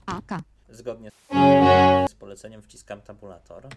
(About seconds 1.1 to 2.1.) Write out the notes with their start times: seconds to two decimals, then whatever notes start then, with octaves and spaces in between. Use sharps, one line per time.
1.31 F#2 C#3 F#3 C#4
1.60 F#2 F#3 C#4 F#4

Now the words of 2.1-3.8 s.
z poleceniem wciskam tabulator.